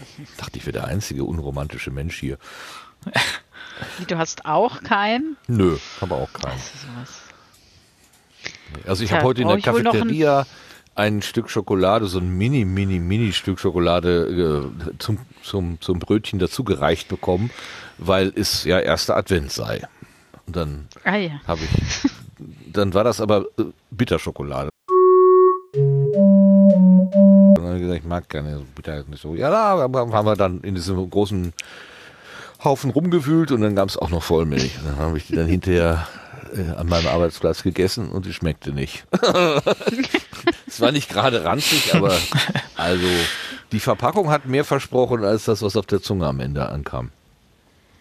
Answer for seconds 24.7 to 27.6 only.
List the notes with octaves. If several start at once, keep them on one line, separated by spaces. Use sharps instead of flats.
F#4
C#3
G3
F#3
G3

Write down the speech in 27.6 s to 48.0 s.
Und dann habe ich gesagt, ich mag keine Bitter nicht so. Ja, da haben wir dann in diesem großen Haufen rumgewühlt und dann gab es auch noch Vollmilch. Und dann habe ich die dann hinterher äh, an meinem Arbeitsplatz gegessen und die schmeckte nicht. Es war nicht gerade ranzig, aber also die Verpackung hat mehr versprochen als das, was auf der Zunge am Ende ankam.